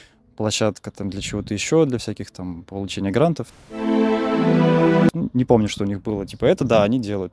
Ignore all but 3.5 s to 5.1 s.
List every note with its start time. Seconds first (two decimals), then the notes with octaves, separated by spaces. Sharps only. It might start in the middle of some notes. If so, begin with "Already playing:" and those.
3.68 A3 C4 E4 A4
4.31 E3 G3 B3 E4 B4